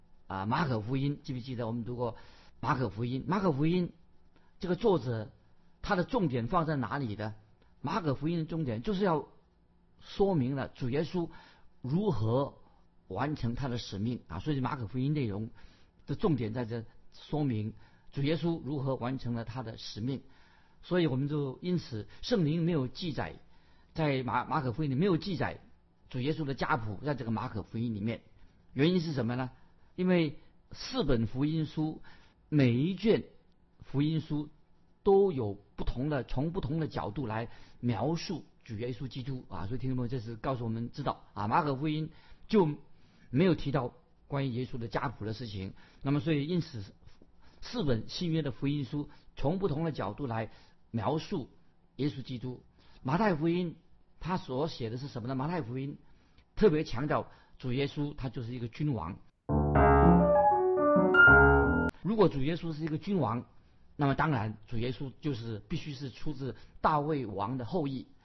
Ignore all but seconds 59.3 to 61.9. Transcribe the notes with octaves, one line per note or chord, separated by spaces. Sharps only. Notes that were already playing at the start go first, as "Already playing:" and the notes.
D2
C#2
F3
D5
G#5
F#4
D4
F#3
F6
C#2
E1